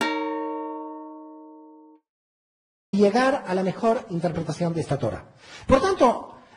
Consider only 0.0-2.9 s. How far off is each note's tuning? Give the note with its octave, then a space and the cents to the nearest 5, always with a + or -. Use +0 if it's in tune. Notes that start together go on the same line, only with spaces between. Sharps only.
D#4 +0 A#4 -35 C#5 +0